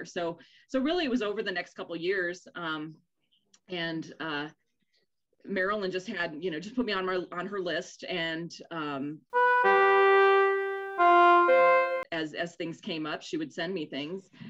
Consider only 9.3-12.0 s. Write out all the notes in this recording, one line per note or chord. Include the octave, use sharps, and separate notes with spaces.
B4
G4
F4
C5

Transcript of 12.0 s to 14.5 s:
as as things came up, she would send me things